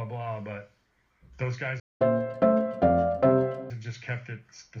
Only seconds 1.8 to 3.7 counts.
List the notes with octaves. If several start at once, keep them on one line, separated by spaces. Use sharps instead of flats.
A#2 C5 E5
A3 C5 E5
F2 D5 F5
C3 G3 C5 E5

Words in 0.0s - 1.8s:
blah but those guys